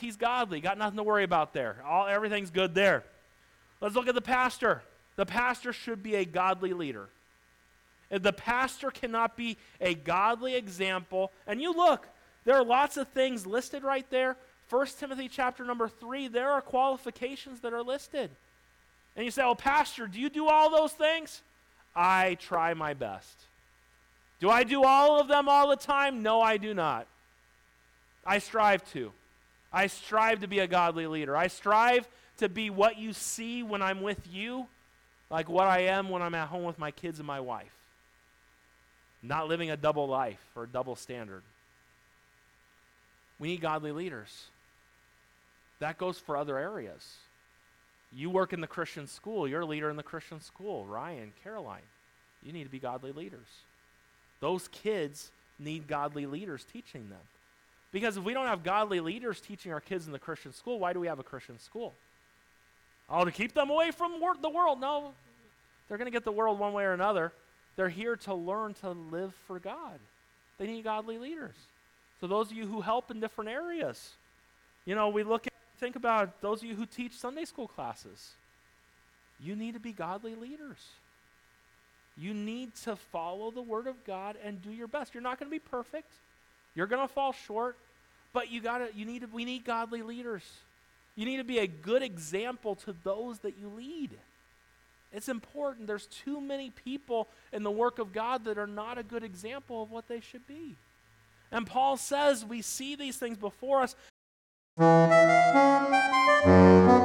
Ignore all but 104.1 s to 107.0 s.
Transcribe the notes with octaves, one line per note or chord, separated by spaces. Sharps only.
E3
E5
F5
C#4
G5
C6
D5
F#2
B3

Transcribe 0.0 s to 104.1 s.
He's godly. Got nothing to worry about there. All, everything's good there. Let's look at the pastor. The pastor should be a godly leader. The pastor cannot be a godly example, and you look, there are lots of things listed right there. 1 Timothy chapter number 3, there are qualifications that are listed. And you say, Oh, Pastor, do you do all those things? I try my best. Do I do all of them all the time? No, I do not. I strive to. I strive to be a godly leader. I strive to be what you see when I'm with you, like what I am when I'm at home with my kids and my wife. Not living a double life or a double standard. We need godly leaders. That goes for other areas. You work in the Christian school, you're a leader in the Christian school. Ryan, Caroline, you need to be godly leaders. Those kids need godly leaders teaching them. Because if we don't have godly leaders teaching our kids in the Christian school, why do we have a Christian school? Oh, to keep them away from the world. No, they're going to get the world one way or another. They're here to learn to live for God. They need godly leaders. So, those of you who help in different areas, you know, we look at, think about those of you who teach Sunday school classes. You need to be godly leaders. You need to follow the Word of God and do your best. You're not going to be perfect. You're going to fall short, but you got to you need to, we need godly leaders. You need to be a good example to those that you lead. It's important. There's too many people in the work of God that are not a good example of what they should be. And Paul says we see these things before us.